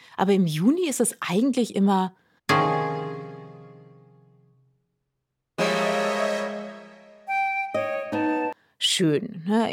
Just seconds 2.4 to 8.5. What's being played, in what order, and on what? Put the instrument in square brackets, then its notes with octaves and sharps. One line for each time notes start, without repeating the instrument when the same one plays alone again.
[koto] C3 D#3 F3 C#4 G#4
[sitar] F3 G3 A#3 [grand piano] G#3 [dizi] C#5 [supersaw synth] D#5 E5
[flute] G5
[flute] C#5 [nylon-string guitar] D#5
[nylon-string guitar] B3 D#4 [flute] A5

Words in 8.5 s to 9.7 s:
schön. Ne?